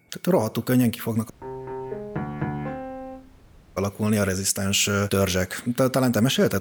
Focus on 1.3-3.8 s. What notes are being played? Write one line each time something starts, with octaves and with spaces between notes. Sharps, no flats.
C3
C3
G#3
D2
D2
C4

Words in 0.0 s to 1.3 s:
Tehát rohadtul könnyen ki fognak